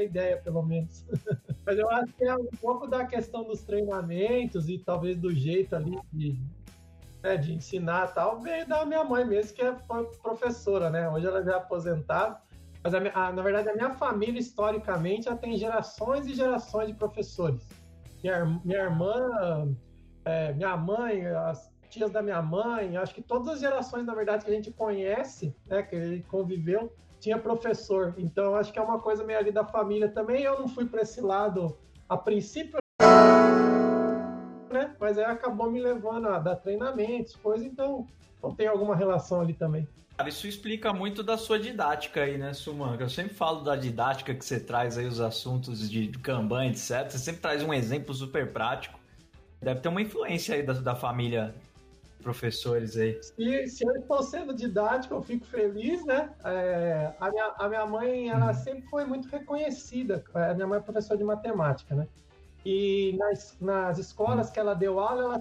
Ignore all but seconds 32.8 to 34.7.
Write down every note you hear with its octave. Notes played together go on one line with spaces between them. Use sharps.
A2 F#3 G#3 A3 B3 F#4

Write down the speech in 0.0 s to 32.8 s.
ideia, pelo menos. Mas eu acho que é um pouco da questão dos treinamentos e talvez do jeito ali de, né, de ensinar tal, veio da minha mãe mesmo, que é professora, né? Hoje ela já é aposentada. Mas, a, a, na verdade, a minha família, historicamente, já tem gerações e gerações de professores. Minha, minha irmã, é, minha mãe, as tias da minha mãe, acho que todas as gerações, na verdade, que a gente conhece, né, que a gente conviveu, tinha professor. Então, acho que é uma coisa meio ali da família também. Eu não fui para esse lado a princípio,